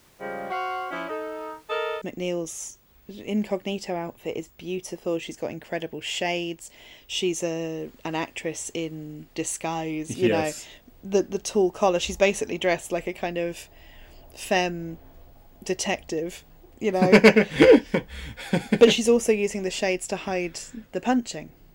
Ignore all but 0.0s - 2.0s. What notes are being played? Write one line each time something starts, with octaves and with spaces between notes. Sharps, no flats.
C#3 F3 G3 G#3
F#4 C5 F5 F#5
F3 C#4 E4
D#4 A4
A4 A#4 D#5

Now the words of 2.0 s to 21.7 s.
MacNeil's incognito outfit is beautiful. She's got incredible shades. She's a an actress in disguise. You Yes. know, the the tall collar. She's basically dressed like a kind of femme detective. You know, but she's also using the shades to hide the punching.